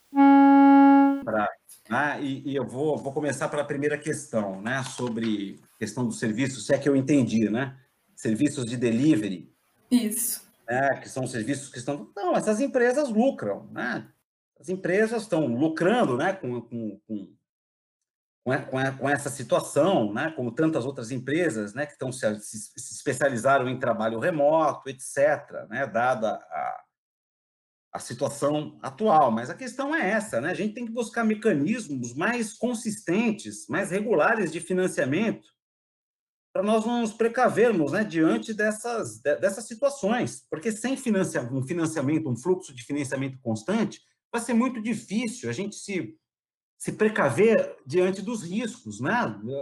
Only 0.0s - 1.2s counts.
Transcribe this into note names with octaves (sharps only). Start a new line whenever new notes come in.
C#4